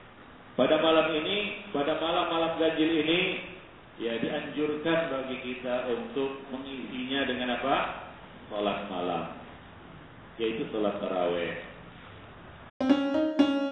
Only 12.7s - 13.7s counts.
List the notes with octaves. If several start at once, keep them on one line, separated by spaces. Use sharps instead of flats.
C4
C#4
D#4
C#4